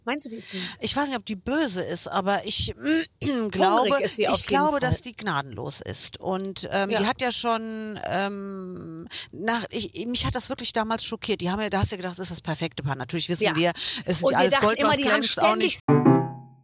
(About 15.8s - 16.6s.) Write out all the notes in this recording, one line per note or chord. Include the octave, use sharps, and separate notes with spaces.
B2 D3
C3 E3